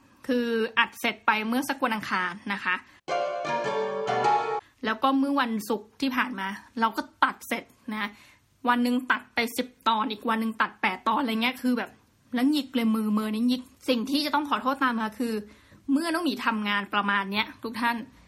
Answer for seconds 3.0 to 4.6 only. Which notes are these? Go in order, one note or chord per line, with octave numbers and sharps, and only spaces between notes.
F#4 C5 D5 F5
A#3 F4 D5
G3 A4 C#5
B2 G3 A3 D5 F5 F#5
F#4 A4 A#4 G#5 A5